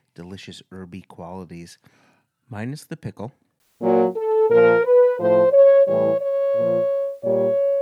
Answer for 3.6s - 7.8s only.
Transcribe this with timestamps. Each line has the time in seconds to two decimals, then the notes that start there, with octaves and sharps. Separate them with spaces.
3.82 A#2 F#3
4.16 A4
4.50 A#2 F3 A#4
4.85 B4
5.18 A2 F3 C5
5.53 C#5
5.87 A2 E3 G3 C#5
6.21 C#5
6.55 A#2 F3
7.24 A#2 G3 C#5